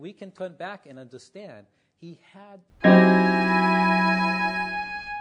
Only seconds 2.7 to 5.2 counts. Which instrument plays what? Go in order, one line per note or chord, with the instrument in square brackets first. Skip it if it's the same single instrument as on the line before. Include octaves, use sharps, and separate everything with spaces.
[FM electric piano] F#3 G#6 A#6 [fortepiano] C4 D#4 G4 [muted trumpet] E4 [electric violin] G#5